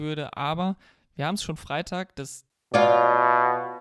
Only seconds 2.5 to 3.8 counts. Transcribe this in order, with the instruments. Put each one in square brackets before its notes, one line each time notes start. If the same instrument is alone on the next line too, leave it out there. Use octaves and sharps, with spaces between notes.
[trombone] B2 [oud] F4 C#5 D5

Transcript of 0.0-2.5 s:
würde, aber Wir haben es schon Freitag, das